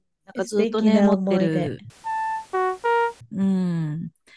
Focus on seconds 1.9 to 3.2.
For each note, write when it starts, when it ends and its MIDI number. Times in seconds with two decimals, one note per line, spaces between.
2.05 2.40 81
2.53 2.72 66
2.84 3.07 70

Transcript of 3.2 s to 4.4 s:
うん。